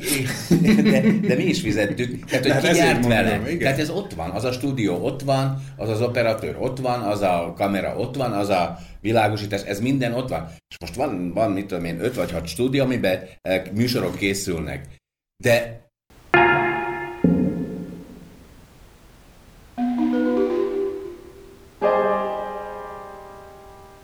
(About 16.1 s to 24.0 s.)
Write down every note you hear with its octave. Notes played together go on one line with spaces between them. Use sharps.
F4 F5 G#5 A#5
B3
D#4
B4
F4
G4
F4
G3 G4 G#4 C5 D5 D#5